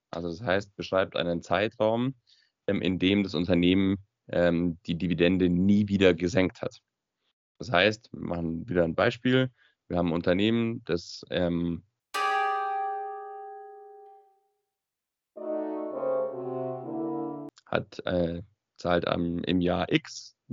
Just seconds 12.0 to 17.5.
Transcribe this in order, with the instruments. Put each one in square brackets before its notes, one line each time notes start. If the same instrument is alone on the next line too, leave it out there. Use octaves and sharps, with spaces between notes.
[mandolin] G4 G#4 D5
[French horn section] A3 D#4 F#4 D5 D#5
C#3 A3 A#3 G4 C5 C#5
C3 F#4
D3 A#3 E4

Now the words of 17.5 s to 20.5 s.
hat, äh, zahlt am, im Jahr X